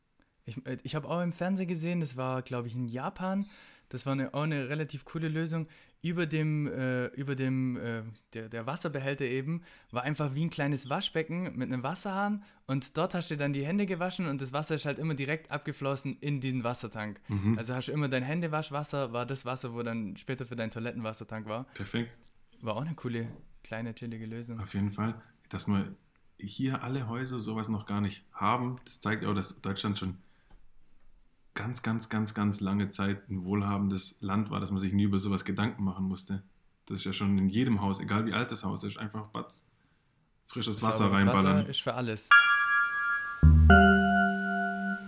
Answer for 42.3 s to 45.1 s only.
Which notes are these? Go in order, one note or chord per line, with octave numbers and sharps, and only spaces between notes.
D6 F6 G#6
D#2
G3 F5 F6 F#6